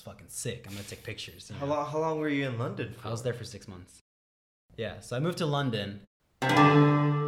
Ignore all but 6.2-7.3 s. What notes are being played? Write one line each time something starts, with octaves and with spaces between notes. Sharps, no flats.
C3
G2
D3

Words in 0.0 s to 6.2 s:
fucking sick. I'm gonna take pictures. you How long, how long were you in London for? I was there for six months. Yeah, so I moved to London,